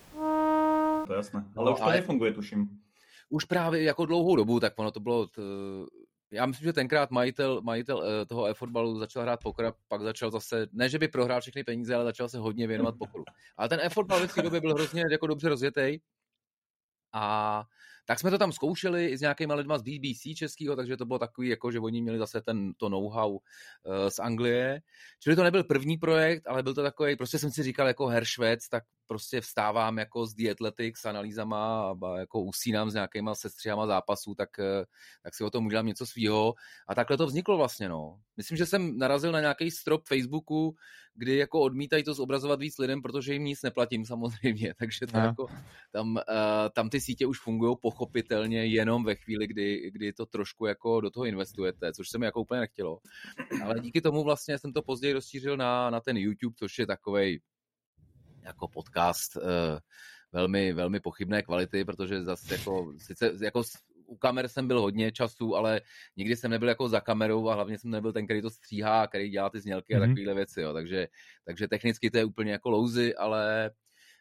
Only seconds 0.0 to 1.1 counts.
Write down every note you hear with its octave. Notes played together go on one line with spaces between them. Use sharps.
D#4